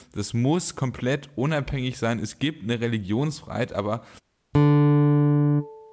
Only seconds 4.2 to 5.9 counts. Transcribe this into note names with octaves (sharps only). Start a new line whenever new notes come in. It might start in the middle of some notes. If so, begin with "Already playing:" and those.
D3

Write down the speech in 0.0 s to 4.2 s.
Das muss komplett unabhängig sein. Es gibt eine Religionsfreiheit, aber